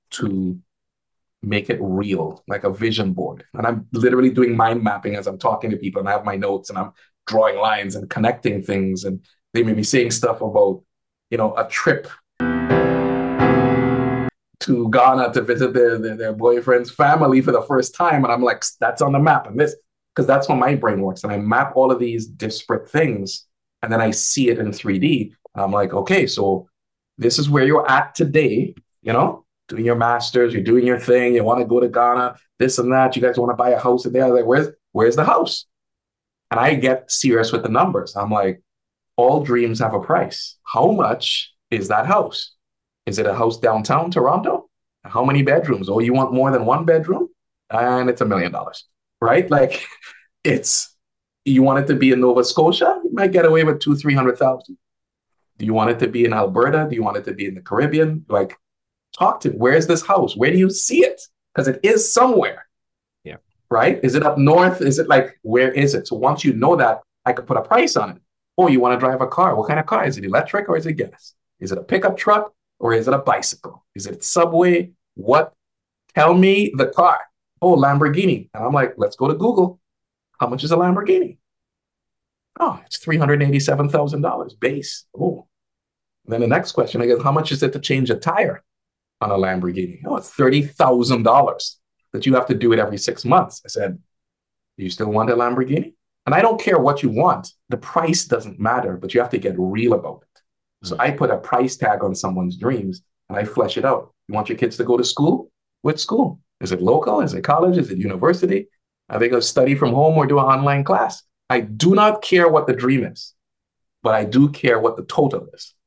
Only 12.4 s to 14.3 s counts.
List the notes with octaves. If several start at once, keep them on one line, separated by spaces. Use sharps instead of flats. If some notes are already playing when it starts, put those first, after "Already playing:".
Already playing: E2 C3 E3 B3 F#6 G6
C2 C3 E3 G3 C4
E1 D2 C3 E3 B3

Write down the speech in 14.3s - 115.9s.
to Ghana to visit their, their, their boyfriend's family for the first time. And I'm like, that's on the map. And this, because that's how my brain works. And I map all of these disparate things and then I see it in 3D. I'm like, okay, so this is where you're at today, you know, doing your masters, you're doing your thing, you want to go to Ghana, this and that. You guys want to buy a house there. Like, where's where's the house? And I get serious with the numbers. I'm like, all dreams have a price. How much is that house? Is it a house downtown Toronto? How many bedrooms? Oh, you want more than one bedroom? And it's a million dollars right? Like it's you want it to be in Nova Scotia, you might get away with two, three hundred thousand. Do you want it to be in Alberta? Do you want it to be in the Caribbean? Like, talk to where's this house? Where do you see it? Because it is somewhere. Yeah. Right? Is it up north? Is it like where is it? So once you know that, I could put a price on it. Oh, you want to drive a car? What kind of car? Is it electric or is it gas? Is it a pickup truck or is it a bicycle? Is it subway? What? Tell me the car oh, Lamborghini. And I'm like, let's go to Google. How much is a Lamborghini? Oh, it's $387,000 base. Oh. Then the next question, I guess, how much is it to change a tire on a Lamborghini? Oh, it's $30,000 that you have to do it every six months. I said, do you still want a Lamborghini? And I don't care what you want. The price doesn't matter, but you have to get real about it. So I put a price tag on someone's dreams and I flesh it out. You want your kids to go to school? Which school? Is it local? Is it college? Is it university? Are they going to study from home or do an online class? I do not care what the dream is, but I do care what the total is.